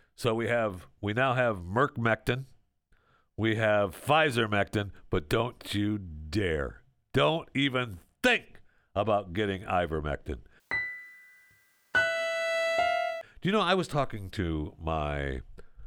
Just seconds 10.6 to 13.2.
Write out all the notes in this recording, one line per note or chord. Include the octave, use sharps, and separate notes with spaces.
B6
E5 F#6
F5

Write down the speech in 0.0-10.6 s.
So we have we now have Merckmectin, we have Pfizermectin, but don't you dare, don't even think about getting ivermectin.